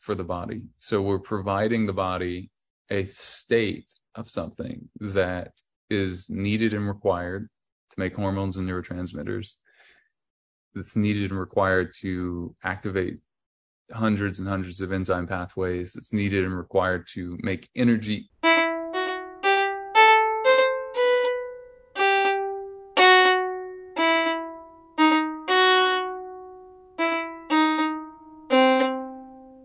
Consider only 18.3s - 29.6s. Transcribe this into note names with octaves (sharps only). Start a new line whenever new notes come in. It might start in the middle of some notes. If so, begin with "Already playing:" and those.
E4
F#4
G4
A4
C5
B4
G4
F#4
E4
D#4
F#4
E4
D#4
C4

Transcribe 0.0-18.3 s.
for the body. So we're providing the body a state of something that is needed and required to make hormones and neurotransmitters. That's needed and required to activate hundreds and hundreds of enzyme pathways. It's needed and required to make energy